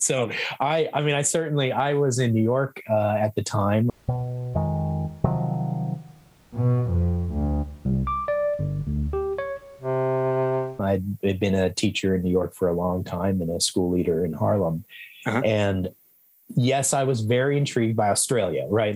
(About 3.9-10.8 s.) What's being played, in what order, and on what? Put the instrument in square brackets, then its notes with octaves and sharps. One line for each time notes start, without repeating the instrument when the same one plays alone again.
[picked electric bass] B2
F2 D#3 G#3
C3 D#3 F3 F#3
[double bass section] B2
F2
D2
[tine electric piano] C2
D6
D5
G1
D2
G4
C#5
[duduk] C3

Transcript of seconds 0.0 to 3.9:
So I, I mean, I certainly, I was in New York uh, at the time.